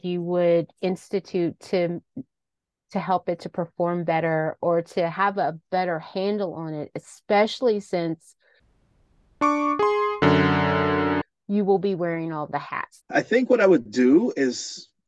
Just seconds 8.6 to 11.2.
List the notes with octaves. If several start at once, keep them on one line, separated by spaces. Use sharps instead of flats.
D4 C#6 D6
G#4 C6
F#2 D3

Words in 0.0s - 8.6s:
you would institute to to help it to perform better or to have a better handle on it, especially since